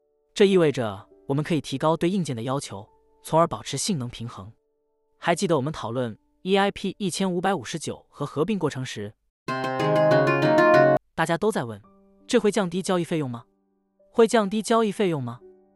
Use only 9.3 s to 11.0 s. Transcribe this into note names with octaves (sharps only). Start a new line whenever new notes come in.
C3 C5
C5
D#3 G#3 G#4
G#4
C#3 F#4
F4
F#3 A#3 D#4
F4
C#3 F#4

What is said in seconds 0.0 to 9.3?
这意味着我们可以提高对硬件的要求，从而保持性能平衡。还记得我们讨论 EIP 一千五百五十九和合并过程时，